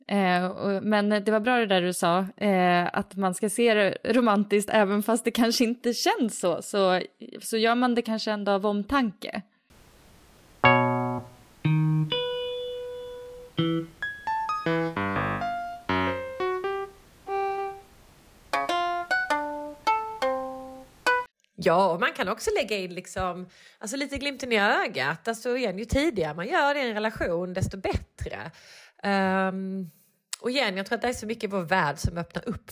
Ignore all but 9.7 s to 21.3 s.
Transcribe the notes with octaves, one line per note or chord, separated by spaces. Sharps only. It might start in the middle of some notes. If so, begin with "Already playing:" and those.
B2 C#5
D#3
B4
E3
G#6
A5
D#6
E3
G2
G1
F5
F#2
C5
F#4
G4
G4
C#3
F4
F#5
D4
A4
C4
B4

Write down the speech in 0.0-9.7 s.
Eh, men det var bra det där du sa, eh, att man ska se det romantiskt även fast det kanske inte känns så. Så, så gör man det kanske ändå av omtanke.